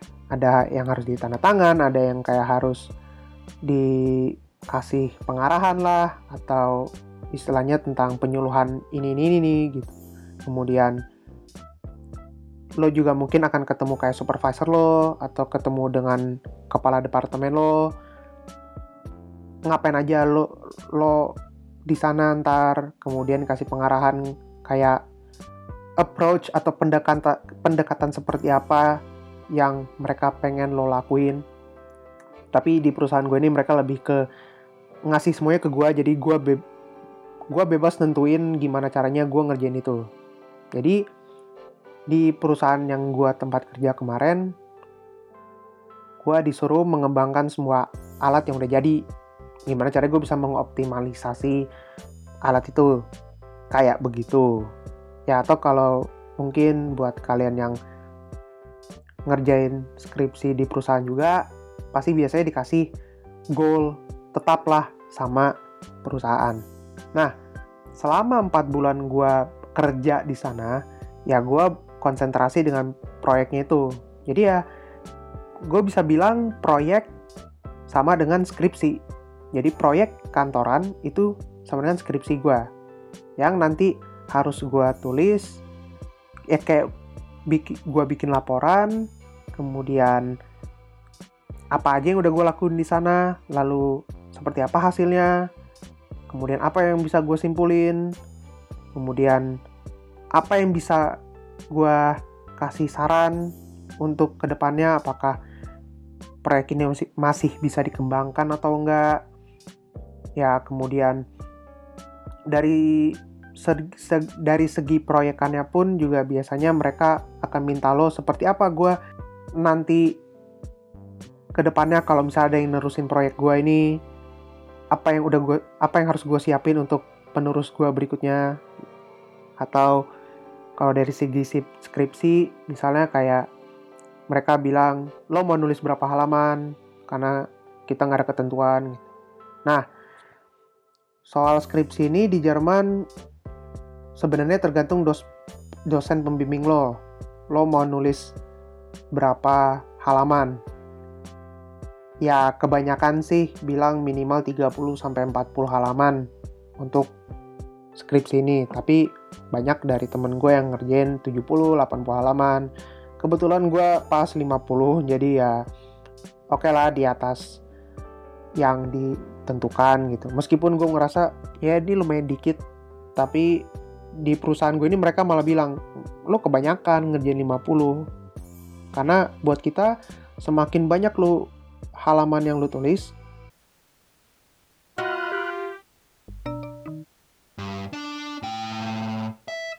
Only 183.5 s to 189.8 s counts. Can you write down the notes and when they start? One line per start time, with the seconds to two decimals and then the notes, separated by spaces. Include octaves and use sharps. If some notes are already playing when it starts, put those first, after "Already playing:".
184.98 F4 F#4 D#5 B5 F6 F#6
185.32 G4
186.28 G1
186.46 B2 D4 D5 A#5 E6
186.63 D5
186.86 D#3 D#4
187.58 G2
187.93 D4
188.43 A2 G5
189.48 E5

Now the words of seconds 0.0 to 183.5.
Ada yang harus ditanda tangan, ada yang kayak harus dikasih pengarahan lah atau istilahnya tentang penyuluhan ini ini ini gitu. Kemudian lo juga mungkin akan ketemu kayak supervisor lo atau ketemu dengan kepala departemen lo. Ngapain aja lo lo di sana ntar kemudian kasih pengarahan kayak approach atau pendekatan pendekatan seperti apa yang mereka pengen lo lakuin. Tapi di perusahaan gue ini mereka lebih ke ngasih semuanya ke gue jadi gue be gue bebas nentuin gimana caranya gue ngerjain itu. Jadi di perusahaan yang gue tempat kerja kemarin gue disuruh mengembangkan semua alat yang udah jadi. Gimana cara gue bisa mengoptimalisasi alat itu kayak begitu ya atau kalau mungkin buat kalian yang ngerjain skripsi di perusahaan juga pasti biasanya dikasih goal tetaplah sama perusahaan nah selama empat bulan gue kerja di sana ya gue konsentrasi dengan proyeknya itu jadi ya gue bisa bilang proyek sama dengan skripsi. Jadi proyek kantoran itu sama dengan skripsi gue. Yang nanti harus gue tulis, ya kayak bikin, gue bikin laporan, kemudian apa aja yang udah gue lakuin di sana, lalu seperti apa hasilnya, kemudian apa yang bisa gue simpulin, kemudian apa yang bisa gue kasih saran untuk ke depannya apakah proyek ini masih, masih bisa dikembangkan atau enggak. Ya kemudian dari segi, seg, dari segi proyekannya pun juga biasanya mereka akan minta lo seperti apa gue nanti ke depannya kalau misalnya ada yang nerusin proyek gue ini? Apa yang udah gue apa yang harus gue siapin untuk penerus gue berikutnya? Atau kalau dari segi skripsi misalnya kayak mereka bilang lo mau nulis berapa halaman? Karena kita nggak ada ketentuan. Nah, soal skripsi ini di Jerman sebenarnya tergantung dos dosen pembimbing lo. Lo mau nulis berapa halaman? Ya, kebanyakan sih bilang minimal 30 sampai 40 halaman untuk skripsi ini, tapi banyak dari temen gue yang ngerjain 70 80 halaman kebetulan gue pas 50 jadi ya oke okay lah di atas yang ditentukan gitu. Meskipun gue ngerasa ya ini lumayan dikit tapi di perusahaan gue ini mereka malah bilang lo kebanyakan ngerjain 50 karena buat kita semakin banyak lo halaman yang lo tulis